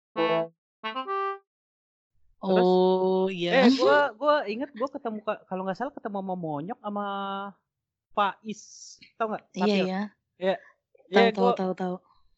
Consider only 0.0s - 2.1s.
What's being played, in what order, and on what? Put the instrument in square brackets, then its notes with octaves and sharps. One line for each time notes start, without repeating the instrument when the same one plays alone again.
[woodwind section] E3 [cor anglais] A3
[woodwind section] E3
[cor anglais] A3
C4
G4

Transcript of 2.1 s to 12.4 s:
Terus Oh, iya. eh gue gue inget gue ketemu ka- kalau nggak salah ketemu sama Monyok sama Faiz, tau nggak? Iya Sapil. ya, Iya. tahu Iya, tahu tahu tahu.